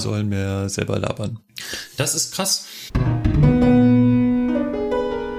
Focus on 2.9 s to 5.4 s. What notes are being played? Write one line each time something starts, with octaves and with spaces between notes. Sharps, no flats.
B2
A#2 D#4
A#2 D#4
D3
B2 B3
A#2 B3
D#4
D4
G#4
B4
A#4